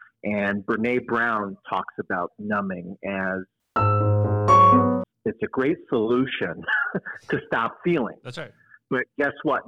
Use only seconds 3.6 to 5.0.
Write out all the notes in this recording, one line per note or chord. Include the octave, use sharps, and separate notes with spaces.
G#2 E6
G#2
G#2
F#3 C#6
B3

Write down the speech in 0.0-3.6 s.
and Brene Brown talks about numbing as